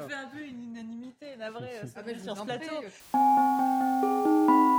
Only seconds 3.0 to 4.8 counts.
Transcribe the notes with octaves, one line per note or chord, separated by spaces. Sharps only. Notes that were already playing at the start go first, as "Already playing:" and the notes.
C4 G#5
C4
C4 G5
C4
G#4
D#4
C4 B5